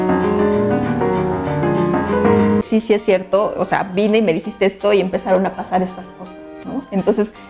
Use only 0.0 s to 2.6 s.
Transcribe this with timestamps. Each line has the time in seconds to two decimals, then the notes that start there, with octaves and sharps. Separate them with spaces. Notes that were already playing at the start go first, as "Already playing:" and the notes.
Already playing: F#3 D#4 D#5
0.09 F2
0.24 G#3
0.39 G#3 D4 D5
0.55 A#2
0.70 D#2 B3 B4
0.86 D#2
1.01 F#3 A#3 A#4
1.17 D#2
1.31 F#2
1.47 D3
1.62 F3 G#3 G#4
1.77 F3
1.94 F2
2.09 G#3 B4
2.25 G#2 A#3 A#4
2.39 G#3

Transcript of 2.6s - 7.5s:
sí, sí es cierto, o sea, vine y me dijiste esto y empezaron a pasar estas cosas, ¿no? Entonces,